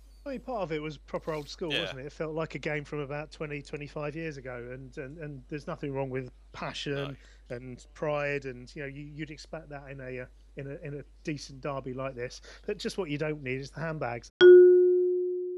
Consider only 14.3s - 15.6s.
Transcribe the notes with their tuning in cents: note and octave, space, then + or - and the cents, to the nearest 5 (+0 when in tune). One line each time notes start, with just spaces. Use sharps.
F#4 -45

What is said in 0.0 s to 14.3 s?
I mean, part of it was proper old school, Yeah. wasn't it? It felt like a game from about 20, 25 years ago, and, and, and there's nothing wrong with passion and pride, and you know you, you'd expect that in a uh, in a in a decent derby like this. But just what you don't need is the handbags.